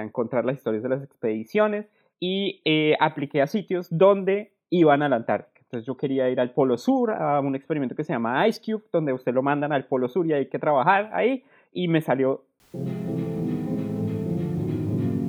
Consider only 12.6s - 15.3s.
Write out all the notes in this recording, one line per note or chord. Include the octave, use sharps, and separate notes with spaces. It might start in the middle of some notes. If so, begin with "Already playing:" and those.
C3 F3 G#3
C3 E3 A3 C4
D#3 G3 B3
A2 E3 G#3 C4
G2 E3 A3
F2 D3 F3
F#2 D#3 F#3 B3 E4
F#2 C#3 F3 A#3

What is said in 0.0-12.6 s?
encontrar las historias de las expediciones y eh, apliqué a sitios donde iban a la Antártica. Entonces yo quería ir al Polo Sur, a un experimento que se llama Ice Cube, donde usted lo mandan al Polo Sur y hay que trabajar ahí. Y me salió